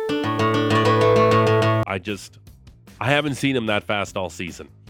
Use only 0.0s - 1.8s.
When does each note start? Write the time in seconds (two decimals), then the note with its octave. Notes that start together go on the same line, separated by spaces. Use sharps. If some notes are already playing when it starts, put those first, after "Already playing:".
Already playing: A4
0.09 D4
0.24 A2
0.39 A2
0.54 D4
0.70 A2 D5
0.85 A2 B4
1.01 A3
1.16 A3
1.31 A2
1.47 A2
1.62 A2